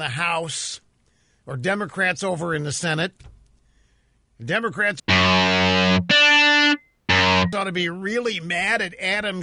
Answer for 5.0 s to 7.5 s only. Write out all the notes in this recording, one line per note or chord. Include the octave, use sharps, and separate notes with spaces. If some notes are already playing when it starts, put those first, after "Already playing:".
F#2
D4
F#2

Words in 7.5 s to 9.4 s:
ought to be really mad at Adam